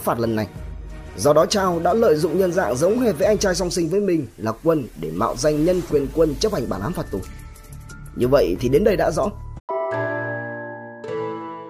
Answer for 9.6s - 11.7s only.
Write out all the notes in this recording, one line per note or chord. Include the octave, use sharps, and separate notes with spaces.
G4 E5 B5
A#2 D4 B5 G#6
E3 A3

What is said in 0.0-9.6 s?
phạt lần này. Do đó Trao đã lợi dụng nhân dạng giống hệt với anh trai song sinh với mình là Quân để mạo danh nhân quyền quân chấp hành bản án phạt tù. Như vậy thì đến đây đã rõ,